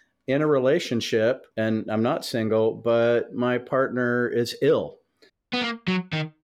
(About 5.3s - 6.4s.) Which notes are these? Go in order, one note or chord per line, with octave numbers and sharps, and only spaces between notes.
B3
A#3
F#3
D#3